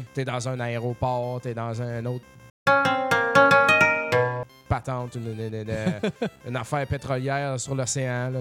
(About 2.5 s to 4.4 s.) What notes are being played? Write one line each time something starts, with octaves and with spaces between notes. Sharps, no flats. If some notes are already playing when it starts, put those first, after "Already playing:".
C#4
C4
A#3
C#4
C#4
D#5
A#4
B2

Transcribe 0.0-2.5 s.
ouais. T'es dans un aéroport, t'es dans un autre